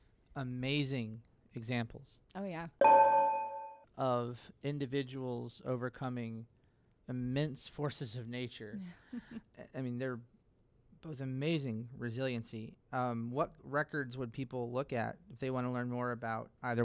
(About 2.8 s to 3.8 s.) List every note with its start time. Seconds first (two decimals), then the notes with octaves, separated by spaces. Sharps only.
2.81 C#5 A5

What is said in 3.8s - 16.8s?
of individuals overcoming immense forces of nature. I- mean, they're both amazing resiliency. Um, what records would people look at if they want to learn more about either